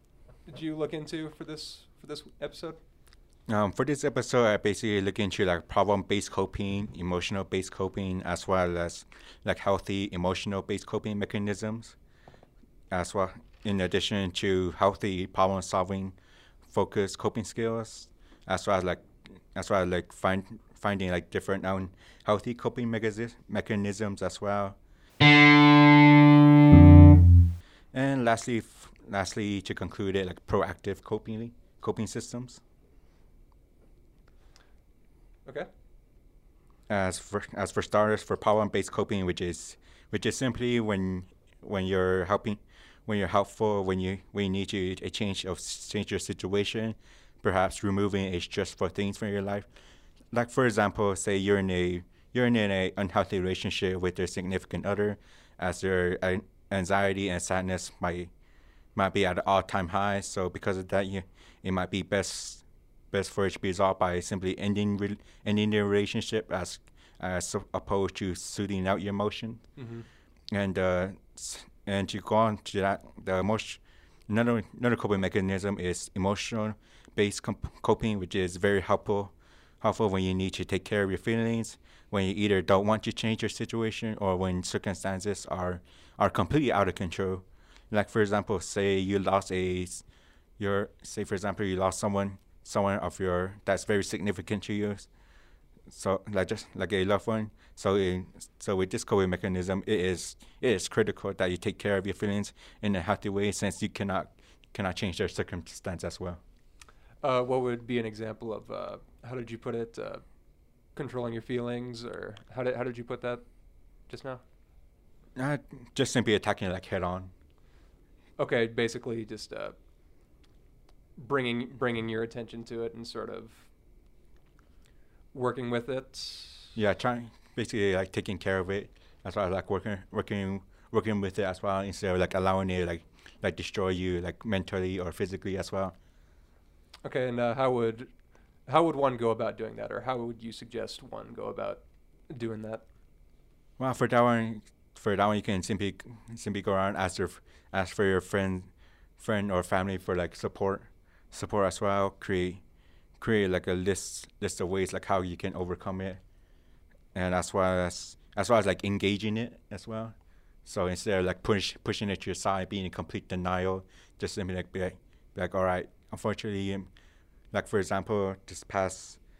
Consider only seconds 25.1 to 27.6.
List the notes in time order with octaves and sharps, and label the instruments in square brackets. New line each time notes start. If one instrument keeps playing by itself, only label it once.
[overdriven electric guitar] D3
[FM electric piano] F2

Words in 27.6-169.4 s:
And lastly, f- lastly to conclude it, like proactive coping coping systems. okay as for as for starters for problem-based coping which is which is simply when when you're helping when you're helpful when you when you need to a change of change your situation perhaps removing a stressful things from your life. Like for example say you're in a you're in a unhealthy relationship with your significant other as uh, anxiety and sadness might might be at an all-time high. So because of that you it might be best best for be resolved by simply ending re- ending the relationship as as opposed to soothing out your emotion. mm-hmm. And uh, and to go on to that, the emotion another another coping mechanism is emotional based comp- coping, which is very helpful helpful when you need to take care of your feelings, when you either don't want to change your situation or when circumstances are are completely out of control. Like for example, say you lost a your say for example you lost someone someone of your that's very significant to you so like just like a loved one. So in, so with this coping mechanism, it is it is critical that you take care of your feelings in a healthy way, since you cannot cannot change their circumstance as well. Uh, what would be an example of uh, how did you put it? Uh, controlling your feelings, or how did how did you put that just now? Uh, just simply attacking like head on. Okay, basically just uh, bringing bringing your attention to it and sort of working with it. Yeah, trying basically like taking care of it as well as like working working working with it as well instead of like allowing it like like destroy you like mentally or physically as well. Okay, and uh, how would how would one go about doing that, or how would you suggest one go about doing that? Well, for that one, for that one, you can simply simply go around ask your ask for your friend, friend or family for like support, support as well. Create create like a list list of ways like how you can overcome it, and as well as as well as like engaging it as well. So instead of like push pushing it to your side, being in complete denial, just simply like be like, be like all right, unfortunately, um, like for example, this past